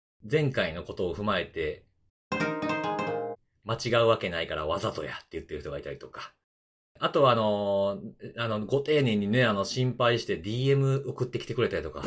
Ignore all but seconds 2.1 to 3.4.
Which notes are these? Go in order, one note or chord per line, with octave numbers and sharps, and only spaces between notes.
C5
D#4 A#4
D#4
C5
G#3
C5
A#2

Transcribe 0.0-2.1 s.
前回のことを踏まえて